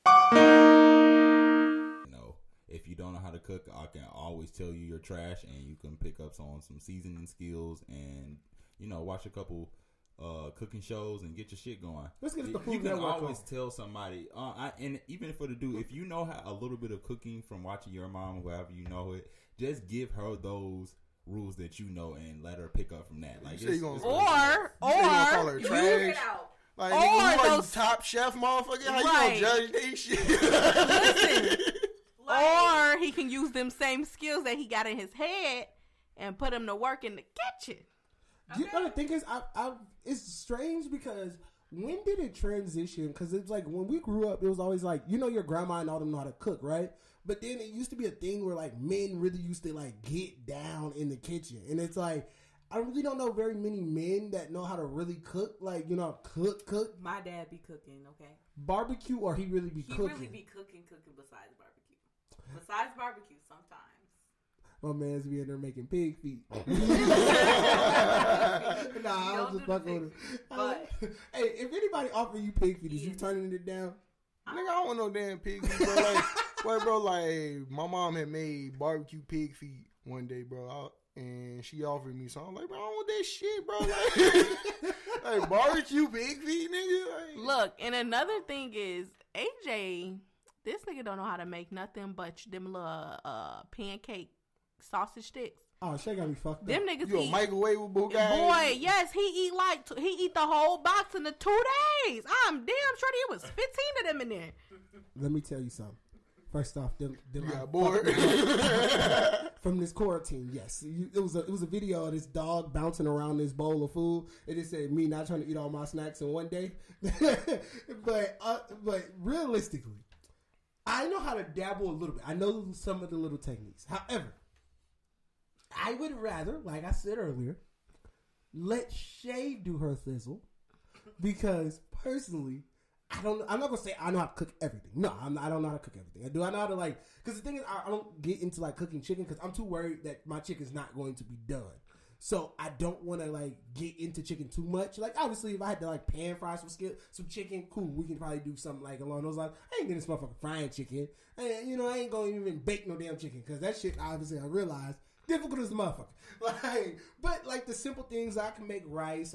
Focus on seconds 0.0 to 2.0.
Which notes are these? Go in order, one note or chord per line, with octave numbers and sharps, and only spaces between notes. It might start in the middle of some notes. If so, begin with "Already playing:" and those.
F#5 C#6 D6
A#3 D#4